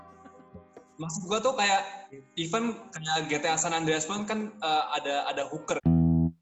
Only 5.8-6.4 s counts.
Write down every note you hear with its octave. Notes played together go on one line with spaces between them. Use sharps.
E2